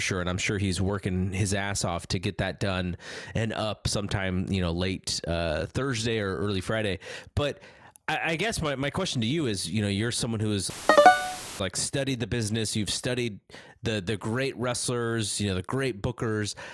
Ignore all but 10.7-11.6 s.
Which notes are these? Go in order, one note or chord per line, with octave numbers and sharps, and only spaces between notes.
D#5
D5
F#5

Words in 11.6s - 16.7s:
like studied the business, you've studied the the great wrestlers, you know, the great bookers.